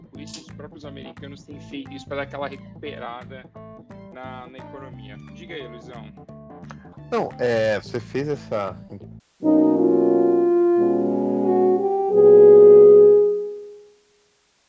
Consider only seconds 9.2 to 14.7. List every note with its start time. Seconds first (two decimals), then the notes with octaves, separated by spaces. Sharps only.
9.42 B2 F#3 A#3 C#4 D#4
9.76 F4
10.76 B2 G#3 C#4
11.44 F#4
11.77 G4
12.10 A#2 F#3 B3 G#4